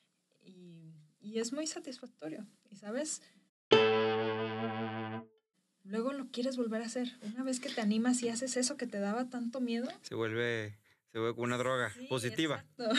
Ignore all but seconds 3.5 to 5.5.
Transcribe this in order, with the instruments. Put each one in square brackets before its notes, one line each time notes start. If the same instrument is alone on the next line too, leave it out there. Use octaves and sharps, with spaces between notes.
[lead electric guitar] A2 [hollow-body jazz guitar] A4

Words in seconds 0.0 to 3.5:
Y, y es muy satisfactorio. Y sabes,